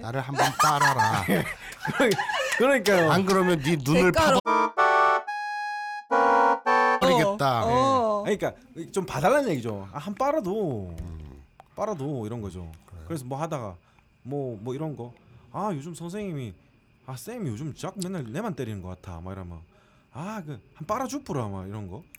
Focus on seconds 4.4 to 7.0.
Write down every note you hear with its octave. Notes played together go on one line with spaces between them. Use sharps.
A3 D#4 E4 A#4 D6
F#4 G4 A4 D5 E5 F#5
G#5
A#3 C4 C#4 A#4 B4
B3 A4 C#5 G5 A5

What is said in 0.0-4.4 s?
나를 한번 빨아라 그러니까요. 안 그러면 네 눈을 대가로.